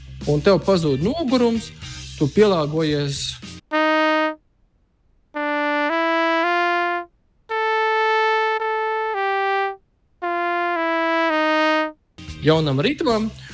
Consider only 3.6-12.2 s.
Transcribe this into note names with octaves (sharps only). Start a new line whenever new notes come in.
D#4
D4
E4
F4
A4
A4
G4
F4
E4
D#4